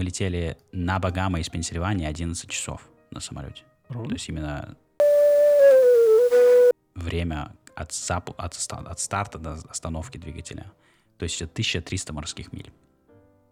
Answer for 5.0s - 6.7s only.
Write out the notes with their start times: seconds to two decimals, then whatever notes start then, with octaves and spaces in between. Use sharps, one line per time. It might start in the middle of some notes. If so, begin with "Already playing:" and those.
Already playing: D5
5.59 C#5
5.71 C5
5.83 B4
5.95 A#4
6.07 A4
6.19 B4
6.31 B4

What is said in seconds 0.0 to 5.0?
летели на Багама из Пенсильвании 11 часов на самолете. Ровно? То есть именно